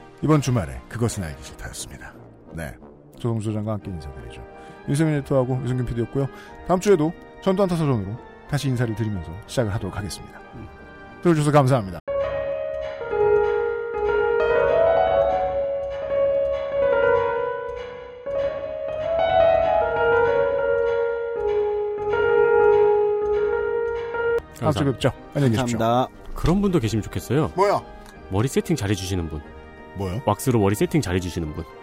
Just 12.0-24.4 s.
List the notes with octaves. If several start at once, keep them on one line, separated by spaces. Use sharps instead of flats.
C#5
D#5
A#4
G#4
A#4
G#4
A#4
D#5
B4
C#5
E5
F#5
F#5
C#5
C#5
C#5
D#5
C#5
C#5
B4
A#4
B4
C#5
D#5
C#5
D#5
E5
F#5
E5
D#5
E5
G#5
A#4
A#4
B4
C#5
A#4
G#4
G#4
A#4
G#4
G#4
G#4
G#4
A#4
A#4
A#4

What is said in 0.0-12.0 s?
이번 주말에 그것은 알기 싫다였습니다. 네. 조성수 소장과 함께 인사드리죠. 윤세민 에디터하고 유승균 PD였고요. 다음 주에도 전두환 타서전으로 다시 인사를 드리면서 시작을 하도록 하겠습니다. 들어주셔서 감사합니다.